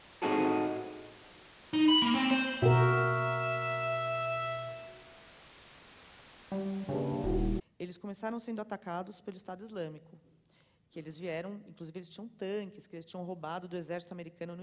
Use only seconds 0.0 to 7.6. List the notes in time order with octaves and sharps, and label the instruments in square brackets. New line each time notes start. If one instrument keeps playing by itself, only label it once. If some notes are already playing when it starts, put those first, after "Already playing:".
[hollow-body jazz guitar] A2 C4 D#4 F#4 G#4 A4
[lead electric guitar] D#4
B5
A#3
C4
C5
[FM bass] B2 [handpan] F#4 A#4 [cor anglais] E5
[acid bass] G3
[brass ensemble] A#1 G2 [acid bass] C#3
[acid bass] D#1 [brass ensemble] G3 E4 F#4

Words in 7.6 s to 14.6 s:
eles começaram sendo atacados pelo Estado Islâmico, que eles vieram, inclusive eles tinham tanques, que eles tinham roubado do exército americano no